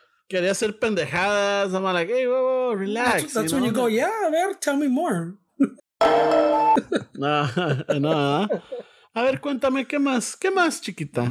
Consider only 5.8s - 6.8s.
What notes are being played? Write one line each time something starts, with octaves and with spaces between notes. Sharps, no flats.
D#3 C4 E5 F5
D5
E5
A5